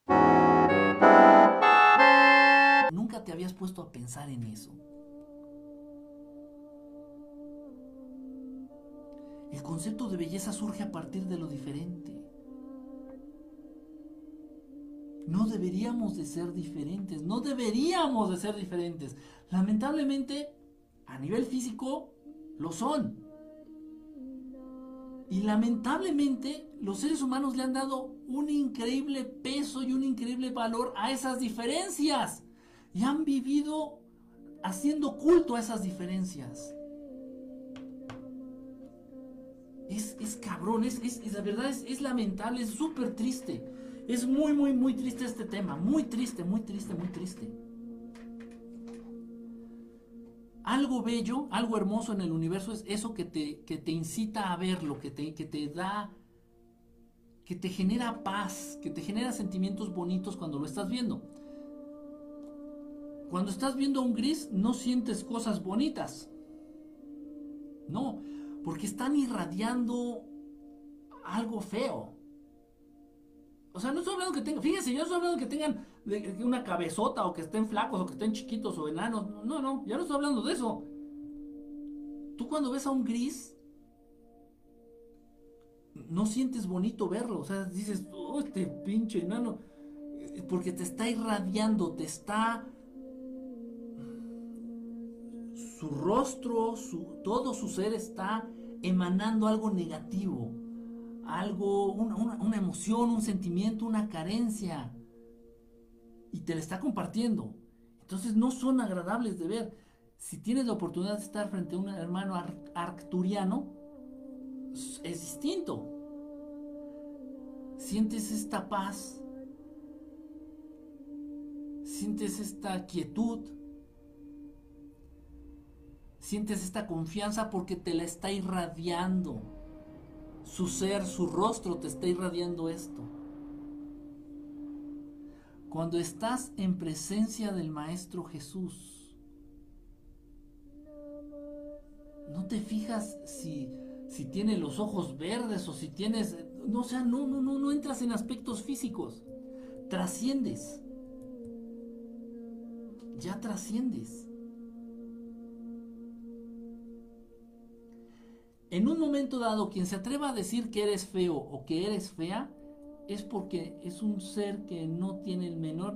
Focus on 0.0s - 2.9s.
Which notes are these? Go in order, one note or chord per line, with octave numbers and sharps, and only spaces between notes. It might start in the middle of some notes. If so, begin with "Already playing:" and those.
E2 G#2 C#4 F#4
G2 C#5
G3 G#3 B3 C4 D4 E4
G#4 F#5 A5 C#6 E6
C#4 C5 A5 C6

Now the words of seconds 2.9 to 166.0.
nunca te habías puesto a pensar en eso. El concepto de belleza surge a partir de lo diferente. No deberíamos de ser diferentes, no deberíamos de ser diferentes. Lamentablemente, a nivel físico, lo son. Y lamentablemente los seres humanos le han dado un increíble peso y un increíble valor a esas diferencias. Y han vivido haciendo culto a esas diferencias. Es, es cabrón, es, es, la verdad es, es lamentable, es súper triste. Es muy, muy, muy triste este tema. Muy triste, muy triste, muy triste algo bello, algo hermoso en el universo es eso que te, que te incita a verlo, que te, que te da, que te genera paz, que te genera sentimientos bonitos cuando lo estás viendo. Cuando estás viendo un gris no sientes cosas bonitas. No, porque están irradiando algo feo. O sea, no estoy hablando que tengan, fíjense, yo no estoy hablando que tengan una cabezota o que estén flacos o que estén chiquitos o enanos. No, no, ya no estoy hablando de eso. Tú cuando ves a un gris, no sientes bonito verlo. O sea, dices, oh, este pinche enano. Porque te está irradiando, te está... Su rostro, su, todo su ser está emanando algo negativo algo, una, emoción, un sentimiento, una carencia. Y te la está compartiendo. Entonces no son agradables de ver. Si tienes la oportunidad de estar frente a un hermano arcturiano, es distinto. Sientes esta paz, sientes esta quietud, sientes esta confianza porque te la está irradiando su ser, su rostro te está irradiando esto. Cuando estás en presencia del Maestro Jesús, no te fijas si, si tiene los ojos verdes o si tienes... No, o sea, no, no, no, no entras en aspectos físicos. Trasciendes. Ya trasciendes. En un momento dado, quien se atreva a decir que eres feo o que eres fea, es porque es un ser que no tiene el menor